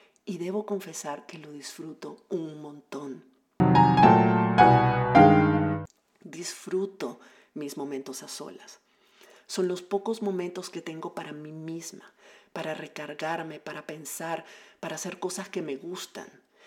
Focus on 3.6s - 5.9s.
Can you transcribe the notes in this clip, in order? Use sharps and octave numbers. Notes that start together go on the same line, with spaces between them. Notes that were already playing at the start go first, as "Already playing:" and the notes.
Already playing: F2 C3 D#3 F#3
G#5 A#5
G#5
A#2 F#3 A3 G5 A5
C2 B2 G3 F#5 G#5
G2 D#3 G#3 F5 G5